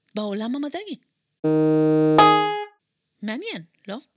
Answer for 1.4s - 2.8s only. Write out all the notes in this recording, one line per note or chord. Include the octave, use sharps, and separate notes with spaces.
D#3
G#4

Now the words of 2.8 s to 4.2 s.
מעניין, לא?